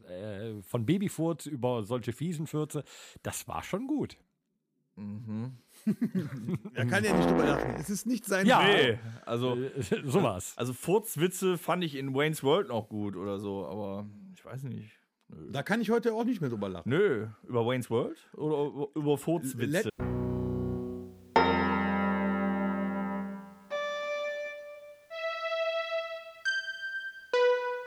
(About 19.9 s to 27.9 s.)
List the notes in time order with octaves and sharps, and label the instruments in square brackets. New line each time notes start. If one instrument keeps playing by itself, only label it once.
[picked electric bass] B1 F#2 [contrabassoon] B2
[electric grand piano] F2 [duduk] G3 [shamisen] A#4
[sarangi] D5
[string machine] E5
[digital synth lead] G6
B4